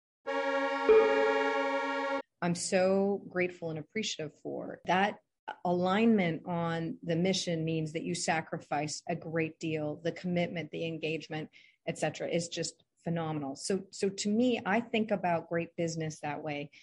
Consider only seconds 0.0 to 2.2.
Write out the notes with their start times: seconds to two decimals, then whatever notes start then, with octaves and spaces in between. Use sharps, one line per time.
0.27 C#4 A#4 C#5
0.89 A4